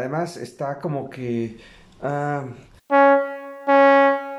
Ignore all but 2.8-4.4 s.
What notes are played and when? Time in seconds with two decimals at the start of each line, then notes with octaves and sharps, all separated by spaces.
2.91 C#4
3.68 C#4